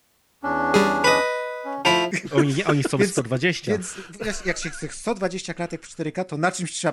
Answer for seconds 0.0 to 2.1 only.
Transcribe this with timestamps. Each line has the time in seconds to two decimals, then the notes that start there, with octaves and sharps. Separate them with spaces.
0.43 E2 C#4 D4
0.74 G3 G#4
1.04 B4 D#5
1.65 C#4
1.85 F3 A3 E4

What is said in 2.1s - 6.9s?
Oni, nie, oni chcą Więc- 120. Więc jak- jak się chce 120 klatek w 4K, to na czymś trzeba